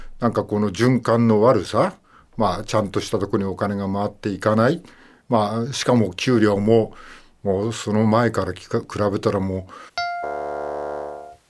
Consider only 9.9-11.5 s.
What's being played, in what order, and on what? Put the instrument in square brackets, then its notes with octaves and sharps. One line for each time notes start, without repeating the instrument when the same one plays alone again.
[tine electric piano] F5
[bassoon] D2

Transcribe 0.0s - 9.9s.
なんかこの循環の悪さ、まあ、ちゃんとしたとこにお金が回っていかない、まあ、しかも給料ももうその前から比べたらも